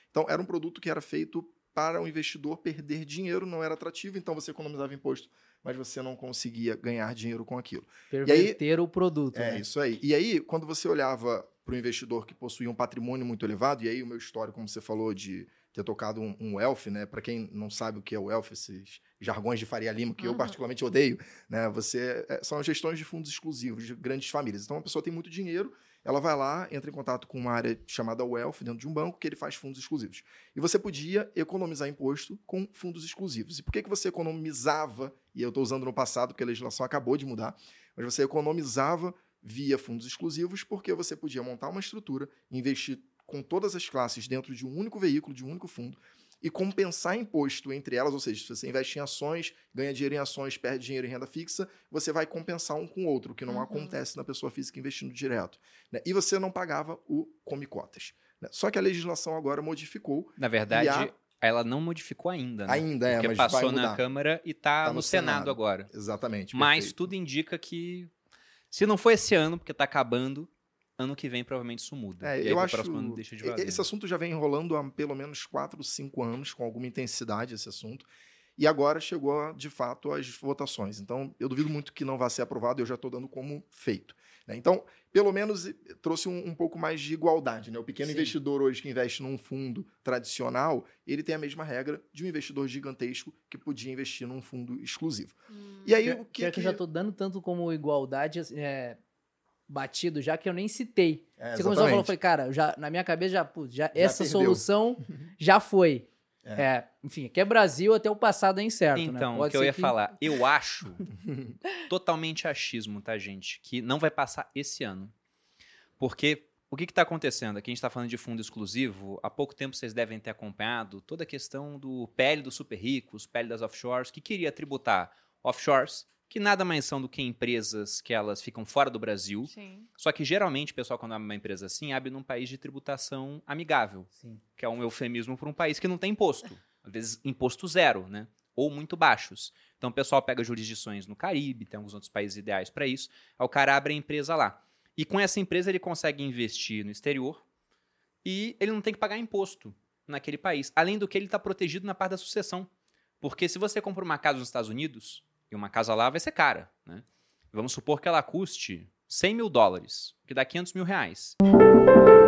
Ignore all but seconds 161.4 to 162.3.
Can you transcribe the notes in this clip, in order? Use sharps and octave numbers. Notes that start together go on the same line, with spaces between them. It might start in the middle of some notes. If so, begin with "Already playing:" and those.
Already playing: G3
C2
A4
C2
C5
C2
A4